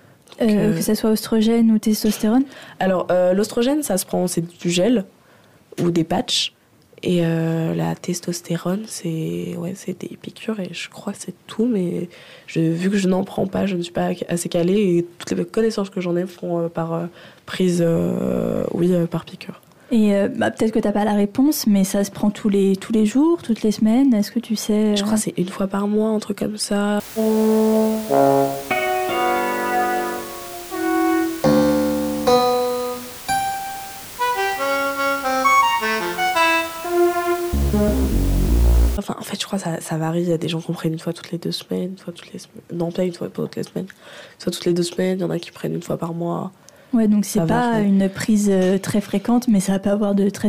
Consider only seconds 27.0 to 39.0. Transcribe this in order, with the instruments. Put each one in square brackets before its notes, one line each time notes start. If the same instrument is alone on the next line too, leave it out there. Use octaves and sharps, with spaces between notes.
[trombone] A3
C#3
[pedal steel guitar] F#4 D#5 F#5
[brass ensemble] D3 G3 B3 [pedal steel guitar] F4 C#5 F5
[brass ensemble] E4 F#4
[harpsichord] D2
B3
G5
[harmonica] B4
G4
C#4
C#4
C4
C#6
A#5
A3
F3
F#5
E4
[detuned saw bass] F4
C#2
G#3
C2
F#1
A#1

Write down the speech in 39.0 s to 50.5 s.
Enfin, en fait, je crois que ça, ça varie. Il y a des gens qui en prennent une fois toutes les deux semaines, une fois toutes les semaines. Non, pas une fois pas toutes les semaines. Soit toutes les deux semaines, il y en a qui prennent une fois par mois. Ouais, donc c'est pas une prise euh, très fréquente, mais ça peut avoir de très